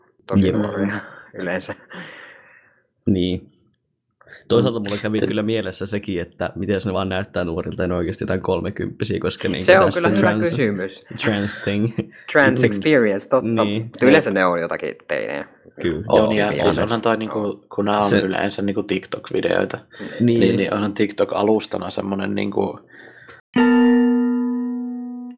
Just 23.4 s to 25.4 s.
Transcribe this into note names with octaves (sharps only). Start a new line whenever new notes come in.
B3 A#4 A5